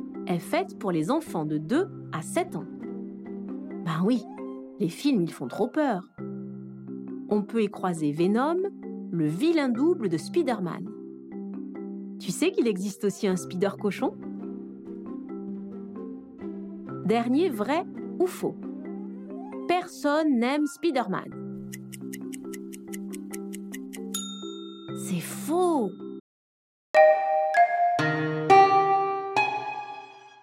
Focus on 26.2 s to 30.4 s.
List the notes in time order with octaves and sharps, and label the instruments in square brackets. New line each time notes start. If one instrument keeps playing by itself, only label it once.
[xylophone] D#5 G5
F5 G#6
[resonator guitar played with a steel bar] D#3
G4
G#5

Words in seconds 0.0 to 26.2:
est faite pour les enfants de 2 à 7 ans. Ben oui, les films ils font trop peur. On peut y croiser Venom, le vilain double de Spider-Man. Tu sais qu'il existe aussi un Spider cochon? Dernier vrai ou faux? Personne n'aime Spider-Man. C'est faux